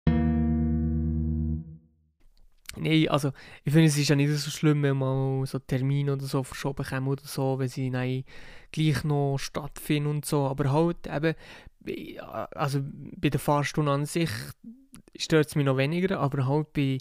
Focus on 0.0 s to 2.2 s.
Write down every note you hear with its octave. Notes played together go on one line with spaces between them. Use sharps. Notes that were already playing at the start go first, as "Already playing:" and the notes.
D#2 E3 A#3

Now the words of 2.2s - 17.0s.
Nein, also ich finde, es ist ja nicht so schlimm, wenn mal so Termine oder so verschoben kommen oder so, wenn sie nein, gleich noch stattfinden und so. Aber halt eben, also bei der Fahrstunde an sich stört es mich noch weniger, aber halt bei,